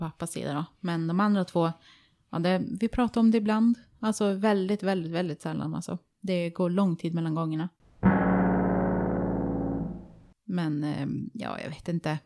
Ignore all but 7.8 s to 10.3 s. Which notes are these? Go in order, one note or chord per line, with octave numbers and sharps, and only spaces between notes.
A1 F#3